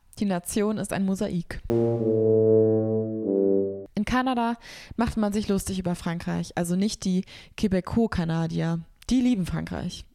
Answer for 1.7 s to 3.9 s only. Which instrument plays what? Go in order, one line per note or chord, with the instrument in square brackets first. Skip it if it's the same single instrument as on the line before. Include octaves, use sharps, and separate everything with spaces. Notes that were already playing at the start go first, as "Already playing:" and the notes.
Already playing: [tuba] A#2
A2
G2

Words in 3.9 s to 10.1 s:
In Kanada macht man sich lustig über Frankreich, also nicht die Quebeco-Kanadier. Die lieben Frankreich.